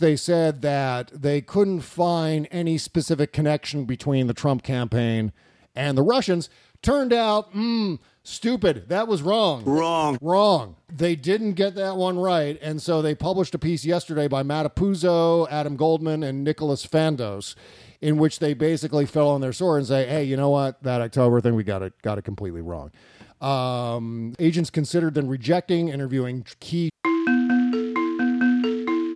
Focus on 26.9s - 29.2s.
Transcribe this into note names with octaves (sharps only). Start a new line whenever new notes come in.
E4
B3
B3
A4
E4
B3
B3
A4
E4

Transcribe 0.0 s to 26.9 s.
they said that they couldn't find any specific connection between the Trump campaign and the Russians. Turned out, mm, stupid. That was wrong. Wrong. Wrong. They didn't get that one right. And so they published a piece yesterday by Matt Apuzzo, Adam Goldman, and Nicholas Fandos, in which they basically fell on their sword and say, hey, you know what? That October thing, we got it, got it completely wrong. Um, agents considered then rejecting interviewing key